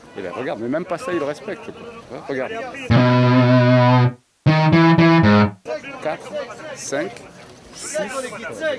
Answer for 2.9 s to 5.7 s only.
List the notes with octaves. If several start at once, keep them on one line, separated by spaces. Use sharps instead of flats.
A#2
B2
D#3
E3
E3
G#2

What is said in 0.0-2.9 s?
et là, regarde, mais même pas ça, ils le respectent. Hein, regarde,